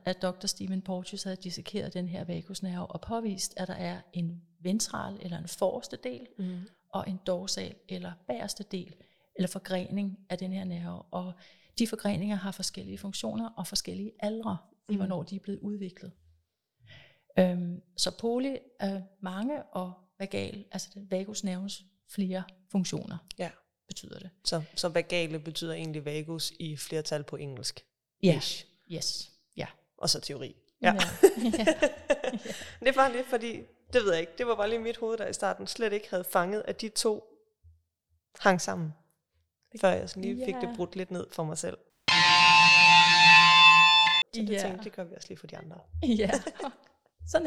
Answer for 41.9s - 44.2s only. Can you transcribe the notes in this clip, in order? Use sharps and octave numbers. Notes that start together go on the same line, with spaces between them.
A5 C6